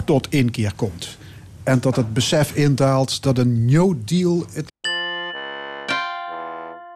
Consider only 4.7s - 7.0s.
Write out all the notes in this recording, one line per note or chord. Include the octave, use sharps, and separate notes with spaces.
F3 A6 F#7
C#2
F4 G5
E2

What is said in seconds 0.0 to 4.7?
tot inkeer komt? En dat het besef indaalt dat een no deal het